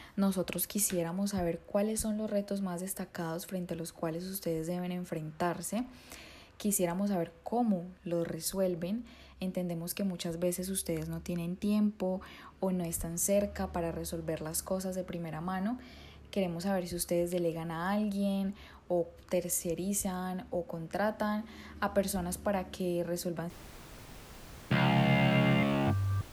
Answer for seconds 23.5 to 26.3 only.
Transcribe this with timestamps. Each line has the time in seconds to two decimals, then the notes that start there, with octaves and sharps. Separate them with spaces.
24.71 C#2 C3 F3
25.87 G2